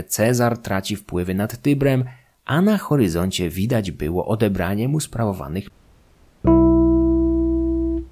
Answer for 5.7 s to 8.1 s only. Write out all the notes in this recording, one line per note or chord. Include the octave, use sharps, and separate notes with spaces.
B1 E4